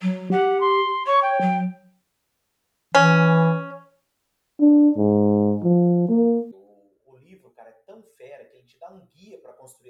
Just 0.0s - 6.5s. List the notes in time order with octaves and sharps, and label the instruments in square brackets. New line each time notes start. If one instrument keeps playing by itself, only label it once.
[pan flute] F#3
[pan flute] G4 [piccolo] F#5
[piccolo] C6
[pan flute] C#5 [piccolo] C#6
[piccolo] G5
[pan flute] F#3
[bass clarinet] E3 [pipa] C#4
[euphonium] D4
G#2
F3
A#3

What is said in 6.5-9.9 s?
O, o livro, cara, é tão fera que ele te dá um guia para construir